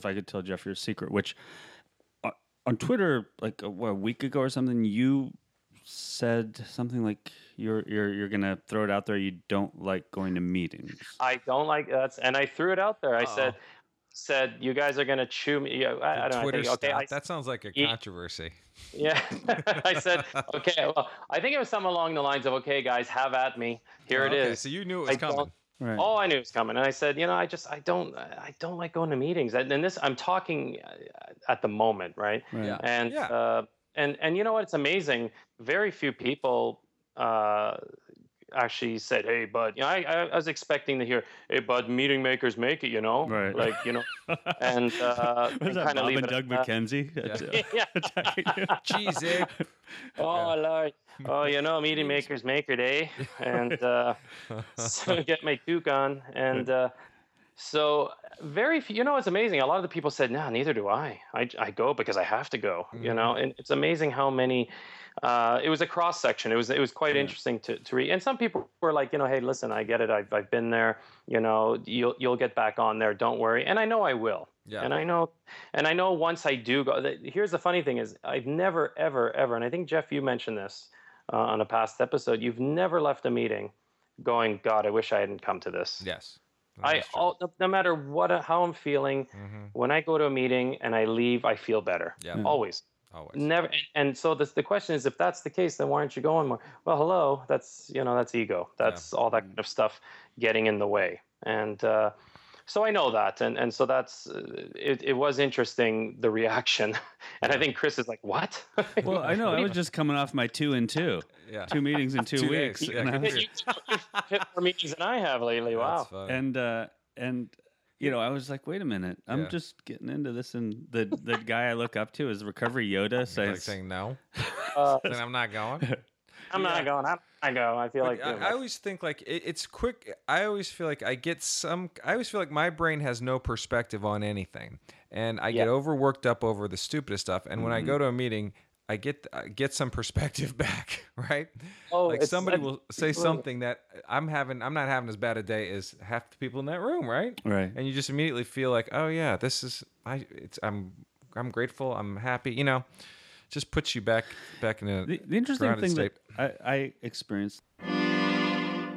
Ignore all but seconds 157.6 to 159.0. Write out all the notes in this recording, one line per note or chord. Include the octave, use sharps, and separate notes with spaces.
F3 G3 B3 D4 F4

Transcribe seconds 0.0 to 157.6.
I could tell Jeff your secret, which uh, on Twitter, like a, what, a week ago or something, you said something like you're you're you're gonna throw it out there. You don't like going to meetings. I don't like that's, and I threw it out there. I said said you guys are going to chew me. yeah, I, I don't know. I think, okay. I, that sounds like a Ye- controversy. Yeah, I said, okay. Well, I think it was something along the lines of, okay, guys, have at me. Here it is. okay, so you knew it was I don't- coming. Right. Oh, I knew it was coming, and I said, you know, I just, I don't, I don't like going to meetings. And and this, I'm talking uh, at the moment, right? Right. Yeah. And Yeah. uh, and and you know what? It's amazing. Very few people uh, actually said, "Hey, bud." You know, I, I was expecting to hear, "Hey, bud, meeting makers make it." You know, Right. Like you know, and uh, Was that kind Bob leave and it Doug at. McKenzie? Yeah. Attacking you? Jeez, eh? Oh Lord. Oh, you know, meeting makers make it, eh? And uh, so get my toque on. And uh, so very few, you know, it's amazing. A lot of the people said, no, neither do I. I, I go because I have to go, you know, and it's amazing how many, uh, it was a cross section. It was, it was quite interesting to, to read. And some people were like, you know, hey, listen, I get it. I've, I've been there, you know, you'll, you'll get back on there. Don't worry. And I know I will. Yeah. And I know, and I know once I do go. That, here's the funny thing: is I've never, ever, ever, and I think Jeff, you mentioned this uh, on a past episode. You've never left a meeting going, "God, I wish I hadn't come to this." Yes. I, all, no, no matter what, how I'm feeling, when I go to a meeting and I leave, I feel better. Yeah. Always. Always. Never. And, and so the the question is, if that's the case, then why aren't you going more? Well, hello. That's you know, that's ego. That's all that kind of stuff getting in the way. And uh, so I know that, and and so that's uh, it. It was interesting the reaction, and I think Chris is like, "What?" Well, I know. I was just coming off my two and two. Yeah. Two meetings in two, Two weeks. yeah, and I was- you you've hit more meetings than I have lately. Wow. That's and uh, and you know, I was like, wait a minute, I'm Yeah. just getting into this, and the the guy I look up to is Recovery Yoda like says, saying no, Uh, then I'm not going. I'm not going. I'm not going. I feel like I, I always think like it, it's quick. I always feel like I get some. I always feel like my brain has no perspective on anything, and I get Yeah. overworked up over the stupidest stuff. And when I go to a meeting, I get I get some perspective back, right? Oh, like somebody will say something that I'm having. I'm not having as bad a day as half the people in that room, right? Right. And you just immediately feel like, oh yeah, this is I. It's I'm I'm grateful. I'm happy. You know, just puts you back back in a The, the interesting thing state. that I, I experienced